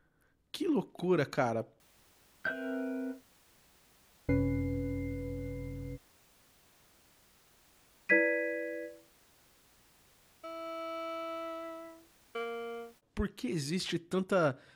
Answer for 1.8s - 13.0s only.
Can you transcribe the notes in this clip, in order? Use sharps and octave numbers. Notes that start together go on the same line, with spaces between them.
C4 A#4 B4 E5 G6
G1 F#2 C3 C#4 B4 C7
E4 B4 D5 G#6 B6 D#7
E4
A#3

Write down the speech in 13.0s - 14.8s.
Por que existe tanta.